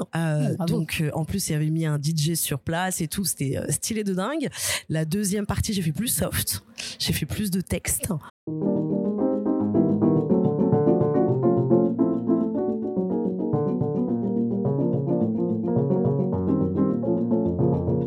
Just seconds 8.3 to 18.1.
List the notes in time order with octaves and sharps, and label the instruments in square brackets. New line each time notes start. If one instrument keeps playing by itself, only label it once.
[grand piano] D#3
G3 A#3 D4
D#3
G3 A#3 D4
G#3
C4 D#4 G4 C5
G#3
C4 D#4 G4 C5
G#2
D#3 G3 B3 E4
G#2
D#3 G3 B3 E4
D3
F#3 A3 C4
D3
F#3 A3 C4
D3
F3 A3 D4 F#4
D3
F3 A3 D4 F#4
C3
F3 A3 C#4 F4
C3
F3 A3 C#4 F4
A#2
F3 A3 C4 E4
A#2
F3 A3 C4 E4
A3
D4 F#4
A3
D4 F#4
F#3
A#3 D#4 G#4
F#3
A#3 D#4 G#4
D3
F#3 B3
D3
F#3 B3
A#2
G3 A#3
A#2
G3 A#3
C#3
F3 A#3 D4
C#3
F3 A#3 D4
A2
F3 A#3
A2
F3 A#3
C#3
F#3
A#3
C#3
F#3 A#3
F#2
D#3 G3 C4
F#2
D#3 G3 C4
A#2
F3 A3 C#4
A#2
F3 A3 C#4
F2
C#3 F3 A#3
F2
C#3 F3 A#3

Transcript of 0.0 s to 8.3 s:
Bravo. donc, en plus, il y avait mis un DJ sur place et tout. C'était euh, stylé de dingue. La deuxième partie, j'ai fait plus soft. J'ai fait plus de texte